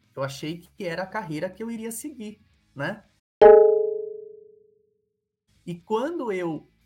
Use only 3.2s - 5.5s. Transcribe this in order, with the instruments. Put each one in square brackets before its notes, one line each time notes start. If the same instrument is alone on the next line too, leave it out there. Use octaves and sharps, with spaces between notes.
[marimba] G#4 A4 D#5 G#5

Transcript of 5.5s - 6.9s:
E quando eu